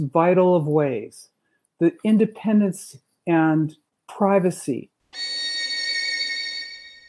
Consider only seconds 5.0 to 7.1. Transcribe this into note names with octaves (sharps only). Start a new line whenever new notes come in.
A#6 C#7